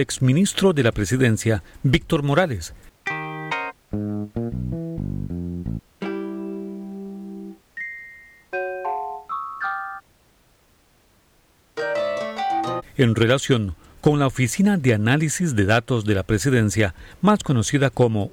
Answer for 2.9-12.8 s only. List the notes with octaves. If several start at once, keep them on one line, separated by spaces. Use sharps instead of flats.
D#3 G4
C#4 A#4 C5 D#5 F#5 A#5
G#2
A#2
B1
E3
G1
F2
A1
G3 E4 G4
A#6 C7
F#4 C#5 F#5 G6 D#7
G#4 F5 F#5 A5 C6
C#6 D#6 E6
G5 D6 D#6 F6 G6 A6
D#3 A#4 D5 G6
G#2 C#5 D5 E5
A3 C#5
G4 F#5
A2
B2 F3 D#5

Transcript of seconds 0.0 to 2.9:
exministro de la Presidencia, Víctor Morales,